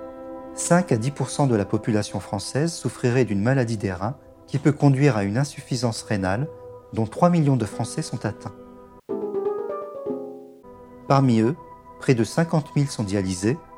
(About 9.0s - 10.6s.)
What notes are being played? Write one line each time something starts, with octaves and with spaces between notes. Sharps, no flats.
G#3 C4 E4 G4 A4
G#4
G4
G#4
A#4
D5
D5
C#5
C4 F4 G#4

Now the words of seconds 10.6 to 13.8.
Parmi eux, près de 50 000 sont dialysés